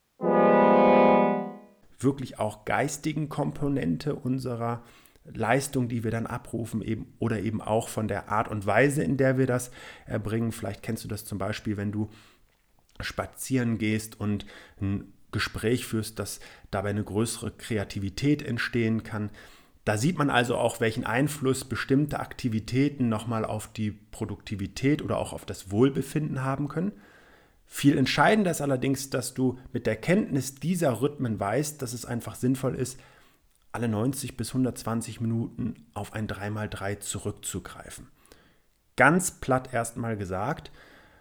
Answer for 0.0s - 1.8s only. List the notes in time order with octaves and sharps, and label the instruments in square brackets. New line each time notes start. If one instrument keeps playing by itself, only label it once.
[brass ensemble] F3 G3 G#3 B3